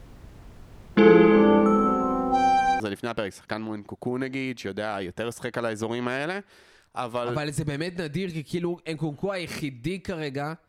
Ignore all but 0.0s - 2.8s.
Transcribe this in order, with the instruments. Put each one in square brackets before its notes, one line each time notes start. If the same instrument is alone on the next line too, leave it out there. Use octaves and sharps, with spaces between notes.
[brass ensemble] F3 G#4 [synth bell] G#3 E4 A4
[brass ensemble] G2 C4 D4
[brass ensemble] F#3 B3 C4 [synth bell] E6
[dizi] G5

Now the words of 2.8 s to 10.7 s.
זה לפני הפרק, שחקן כמו אנקונקו נגיד, שיודע יותר לשחק על האזורים האלה, אבל... אבל זה באמת נדיר, כי כאילו אנקונקו היחידי כרגע,